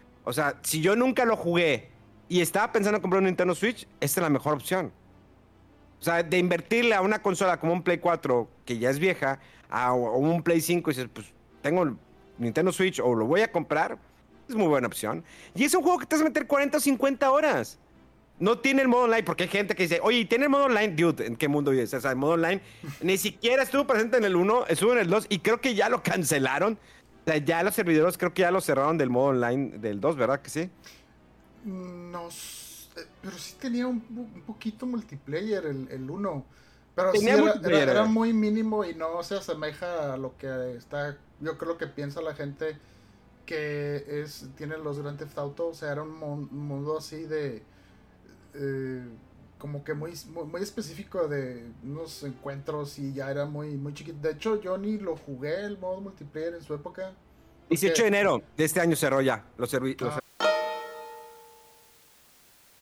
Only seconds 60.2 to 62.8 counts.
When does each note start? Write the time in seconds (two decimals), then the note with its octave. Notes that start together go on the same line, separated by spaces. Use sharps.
60.40 A4 A#4 D#5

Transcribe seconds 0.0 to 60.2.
o sea, si yo nunca lo jugué y estaba pensando en comprar un Nintendo Switch, esta es la mejor opción. O sea, de invertirle a una consola como un Play 4, que ya es vieja, a, un Play 5, y dices, pues tengo Nintendo Switch o lo voy a comprar, es muy buena opción. Y es un juego que te vas a meter 40 o 50 horas. No tiene el modo online, porque hay gente que dice, oye, ¿tiene el modo online? Dude, ¿en qué mundo vives? O sea, el modo online ni siquiera estuvo presente en el 1, estuvo en el 2 y creo que ya lo cancelaron. O sea, ya los servidores creo que ya lo cerraron del modo online del 2, ¿verdad que sí? No, pero sí tenía un, po- un poquito multiplayer el, el 1. Pero Tenía sí era, multiplayer, era- era muy mínimo y no se asemeja a lo que está. Yo creo que piensa la gente que es tiene los Grand Theft Auto. O sea, era un mon- mundo así de. eh, como que muy, muy, muy específico de unos encuentros y ya era muy, muy chiquito. De hecho, yo ni lo jugué el modo multiplayer en su época. 18 de enero de este año cerró ya los, servi- los Ajá.